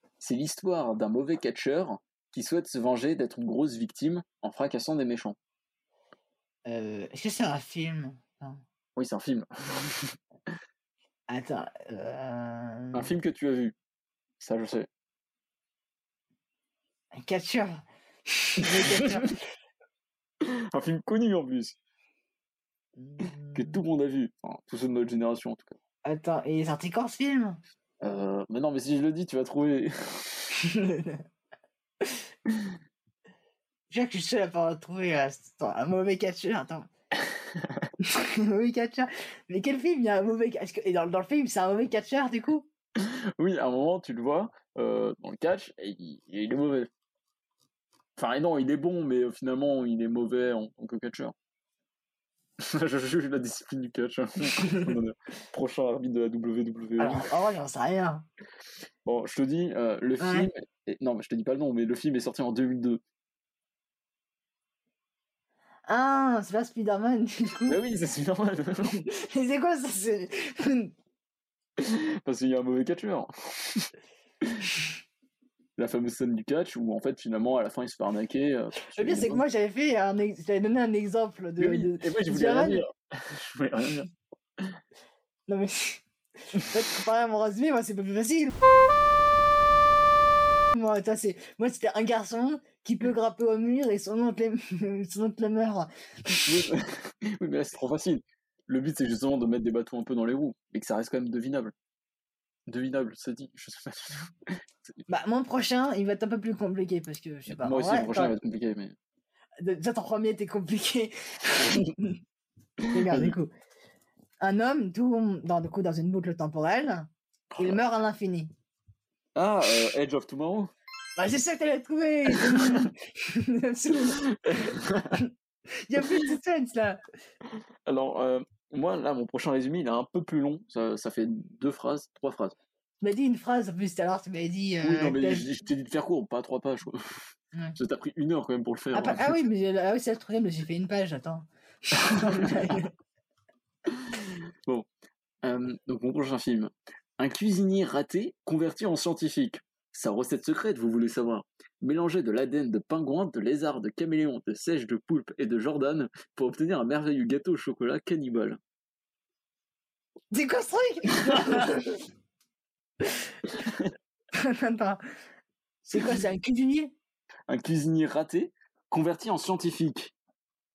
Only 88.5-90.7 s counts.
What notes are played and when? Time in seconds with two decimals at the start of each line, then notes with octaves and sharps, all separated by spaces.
88.62 C5
88.89 D5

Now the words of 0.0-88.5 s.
C'est l'histoire d'un mauvais catcheur qui souhaite se venger d'être une grosse victime en fracassant des méchants. euh, Est-ce que c'est un film? Oui, c'est un film. Attends. Euh... Un film que tu as vu. Ça, je sais. Un catcheur. Un film connu en plus, que Hmm. tout le monde a vu. Enfin, tous ceux de notre génération en tout cas. Attends, il est sorti quand ce film? Euh, mais non, mais si je le dis, tu vas trouver. Je crois que je suis seul à là. Attends, un mauvais catcheur. Attends. un mauvais catcheur. Mais quel film? Il y a un mauvais catcheur Et dans, dans le film, c'est un mauvais catcheur du coup? Oui, à un moment, tu le vois euh, dans le catch et il, il est mauvais. Enfin, et non, il est bon, mais finalement, il est mauvais en tant que catcheur. je juge la discipline du catch. hein. Prochain arbitre de la WWE. Alors, en vrai, j'en sais rien. Bon, je te dis, euh, le Ouais. film. est- Non, mais je te dis pas le nom, mais le film est sorti en 2002. Ah, c'est pas Spider-Man du coup. Bah oui, c'est normal. Mais c'est quoi ça. Parce qu'il y a un mauvais catcheur. La fameuse scène du catch où en fait finalement à la fin il se fait arnaquer. euh, Le pire, c'est que moi, j'avais fait un ex- j'avais donné un exemple de. Oui, de- et moi je voulais rien dire. je voulais rien dire. Non mais. Fait, comparé à mon résumé, moi c'est pas plus facile.